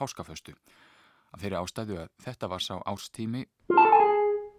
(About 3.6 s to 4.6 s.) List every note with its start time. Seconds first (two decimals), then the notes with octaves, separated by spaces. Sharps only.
3.70 F4
3.77 A5
3.85 A4
3.92 G#5
4.00 G#4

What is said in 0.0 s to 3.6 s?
páskaföstu. Af þeirri ástæðu að þetta var sá ástími